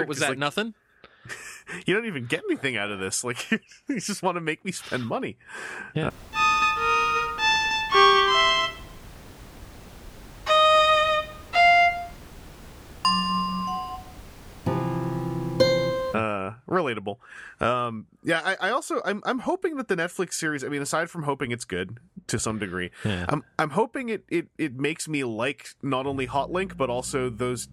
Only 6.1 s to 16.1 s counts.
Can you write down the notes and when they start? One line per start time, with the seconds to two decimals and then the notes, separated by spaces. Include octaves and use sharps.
6.35 A5 D#6
6.78 A#4 D#6
7.40 A5
7.91 G4 C#6
8.29 E5 C6
10.47 D#5
11.54 F5
13.05 F#3 C6 D6
13.67 F#5
14.66 C3 E3 F3
15.60 C5